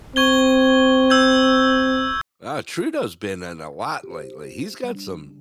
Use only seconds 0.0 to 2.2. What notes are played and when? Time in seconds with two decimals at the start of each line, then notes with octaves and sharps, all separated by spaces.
0.16 C4 C#6 G#6 G7
1.10 E6 G6 G#6